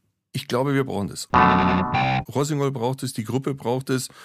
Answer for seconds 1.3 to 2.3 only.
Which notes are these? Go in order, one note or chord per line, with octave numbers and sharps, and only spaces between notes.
F2 B2 D3 F#3 A3
C2 G5